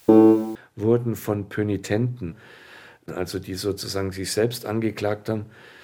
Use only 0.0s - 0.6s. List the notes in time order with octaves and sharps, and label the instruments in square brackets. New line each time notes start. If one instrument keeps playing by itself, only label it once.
[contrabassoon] A2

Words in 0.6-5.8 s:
wurden von Pönitenten, also die sozusagen sich selbst angeklagt haben,